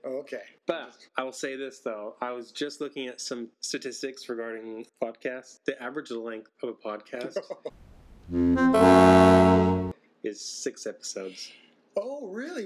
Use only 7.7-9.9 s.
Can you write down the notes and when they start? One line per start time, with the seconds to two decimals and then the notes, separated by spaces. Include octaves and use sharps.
8.26 F2
8.56 C4
8.74 F#2 A3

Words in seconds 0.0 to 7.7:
Oh, okay. But I will say this though, I was just looking at some statistics regarding podcasts. The average length of a podcast